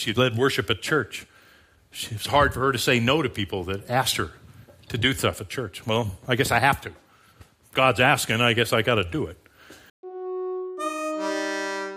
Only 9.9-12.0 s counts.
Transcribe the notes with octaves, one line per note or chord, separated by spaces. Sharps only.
F#4
D#4 D#5
G3